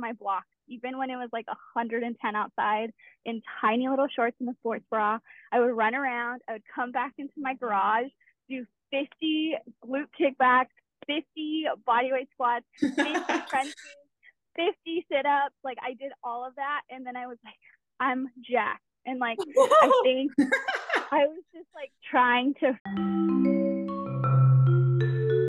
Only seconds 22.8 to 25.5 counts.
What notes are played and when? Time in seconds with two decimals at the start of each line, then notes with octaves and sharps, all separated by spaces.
22.85 G3
22.97 E4
23.29 C4
23.45 C#5
23.88 C#6
24.06 C3
24.24 C3
24.67 F4
25.01 A4
25.30 F#4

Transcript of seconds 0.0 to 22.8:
my block, even when it was like 110 outside in tiny little shorts and a sports bra. I would run around. I would come back into my garage, do 50 glute kickbacks, 50 bodyweight squats, 50 crunches, 50 sit ups. Like I did all of that. And then I was like, I'm jacked. And like, I think I was just like trying to